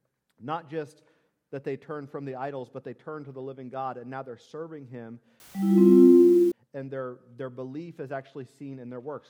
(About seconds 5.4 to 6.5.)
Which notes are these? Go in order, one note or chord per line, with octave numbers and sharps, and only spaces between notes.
G3
E4
F4
C4
F4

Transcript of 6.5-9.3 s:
and their, their belief is actually seen in their works.